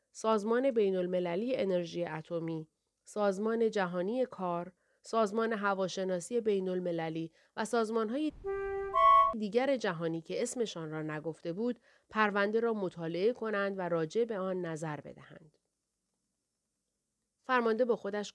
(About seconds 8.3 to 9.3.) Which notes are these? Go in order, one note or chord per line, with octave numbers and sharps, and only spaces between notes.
G4
E5 C6 C#6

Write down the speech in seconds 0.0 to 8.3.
سازمان بین المللی انرژی اتمی، سازمان جهانی کار، سازمان هواشناسی بین المللی و های